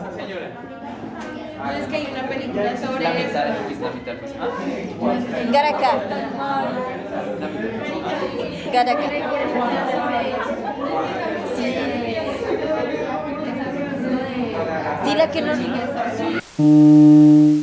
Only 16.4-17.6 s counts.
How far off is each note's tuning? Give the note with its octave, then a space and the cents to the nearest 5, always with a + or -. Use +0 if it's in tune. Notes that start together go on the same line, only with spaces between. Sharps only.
D3 +45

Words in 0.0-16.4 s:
Señora. No es que hay una película sobre La eso. mitad, pues, la mitad, pues. Ah, Garaca. la mitad. Dile que no.